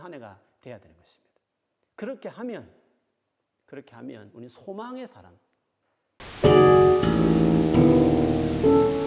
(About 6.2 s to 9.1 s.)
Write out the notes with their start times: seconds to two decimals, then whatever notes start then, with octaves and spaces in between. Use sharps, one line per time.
6.44 F#1 D#2 D#3 F#4 G#4 D5
7.03 A1 D#2
7.74 D#1 D3 B3 E4
8.64 C#4 A4